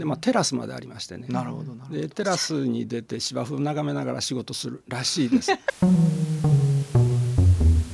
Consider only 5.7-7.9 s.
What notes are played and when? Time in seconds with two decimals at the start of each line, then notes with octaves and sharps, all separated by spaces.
5.82 F#3
5.95 E3
6.08 D#3
6.44 D#3
6.52 C#3
6.95 B2
7.38 F#2
7.60 E2